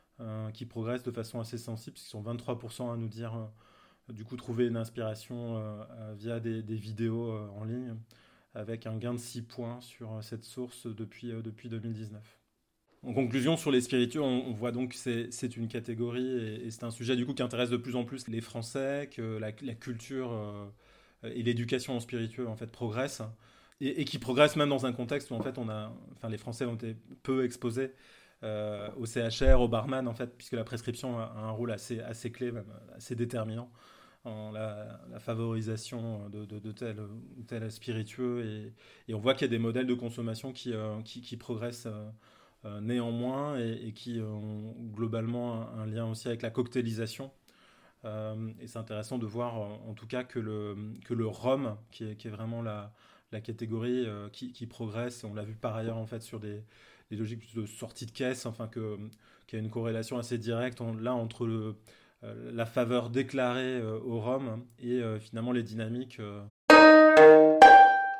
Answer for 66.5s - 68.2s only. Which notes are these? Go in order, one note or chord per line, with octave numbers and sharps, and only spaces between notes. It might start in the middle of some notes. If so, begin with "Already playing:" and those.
D#4
D#3
G5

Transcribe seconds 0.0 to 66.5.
qui progresse de façon assez sensible, puisqu'ils sont 23% à nous dire du coup trouver une inspiration via des, vidéos en ligne, avec un gain de 6 points sur cette source depuis, depuis 2019. En conclusion, sur les spiritueux, on, voit donc que c'est une catégorie et, c'est un sujet du coup qui intéresse de plus en plus les Français, que la, culture et l'éducation en spiritueux en fait progressent et, qui progressent même dans un contexte où en fait on a, enfin les Français ont été peu exposés euh, au CHR, au barman en fait, puisque la prescription a un rôle assez assez clé, même assez déterminant en la, favorisation de, de, tel ou tel spiritueux et, on voit qu'il y a des modèles de consommation qui, euh, qui, progressent. Euh, néanmoins et, qui ont globalement un, lien aussi avec la cocktailisation. Euh, et c'est intéressant de voir en, tout cas que le, que le rhum, qui est, qui vraiment la, la catégorie euh, qui, qui, progresse, on l'a vu par ailleurs en fait sur des, des logiques de sortie de caisse, enfin que qu'il y a une corrélation assez directe là entre le, la faveur déclarée au rhum et finalement les dynamiques